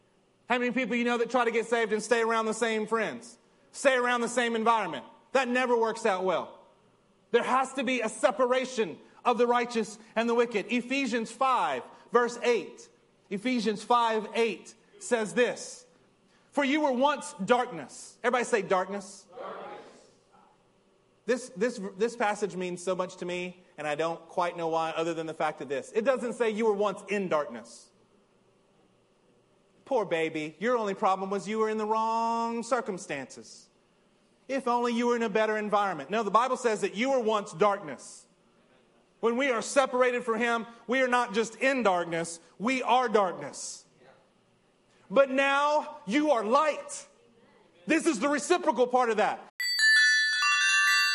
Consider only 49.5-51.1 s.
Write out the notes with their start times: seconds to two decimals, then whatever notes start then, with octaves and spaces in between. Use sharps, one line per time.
49.60 B6
49.79 A6
49.96 F#6
50.33 F#6
50.42 D6
50.52 F#6
50.61 G6
50.69 A6
50.87 B6